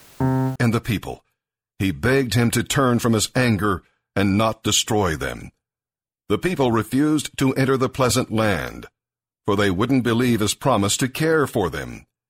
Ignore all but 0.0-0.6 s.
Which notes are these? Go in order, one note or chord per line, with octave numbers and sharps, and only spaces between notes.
C3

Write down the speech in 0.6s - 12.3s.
and the people. He begged him to turn from his anger and not destroy them. The people refused to enter the pleasant land, for they wouldn't believe his promise to care for them.